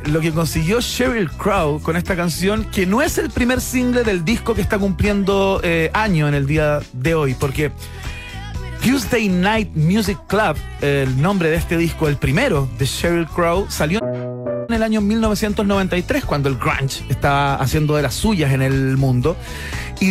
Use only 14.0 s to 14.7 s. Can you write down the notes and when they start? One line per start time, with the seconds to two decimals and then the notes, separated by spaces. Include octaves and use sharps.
14.01 B2 D#5
14.45 B2 D5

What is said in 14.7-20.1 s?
en el año 1993, cuando el grunge estaba haciendo de las suyas en el mundo. Y